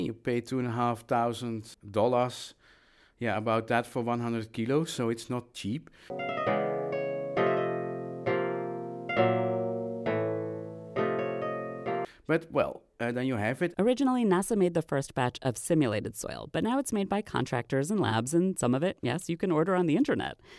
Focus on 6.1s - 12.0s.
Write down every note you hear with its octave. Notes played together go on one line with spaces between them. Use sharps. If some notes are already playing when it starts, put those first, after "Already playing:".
Already playing: C#3 F#3 B3
F5
E5
D#5
C#3 E3 G#3 B3 D5
C#5
C3 F3 A3 D#5
E5
D#5
C3 F3 A#3
F5
A#2 F#3 A#3 E5
A2 E3 A3
C3 F3 A3 D#5
C#5
D#5
C3 F3 A#3